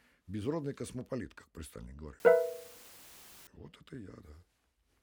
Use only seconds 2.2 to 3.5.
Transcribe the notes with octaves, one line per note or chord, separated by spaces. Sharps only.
A#4 B4 E5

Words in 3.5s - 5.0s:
Вот это я, да.